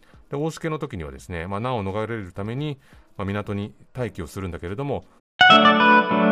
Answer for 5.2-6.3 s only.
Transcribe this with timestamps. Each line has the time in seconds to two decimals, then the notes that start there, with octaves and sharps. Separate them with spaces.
5.41 F#5
5.49 F#3 A3 D4 E5
5.65 D5
5.80 B4
6.11 F#3 A3 D4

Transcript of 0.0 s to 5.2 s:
で大しけの時にはですね、まあ、難を逃れるために、まあ、港に待機をするんだけれども、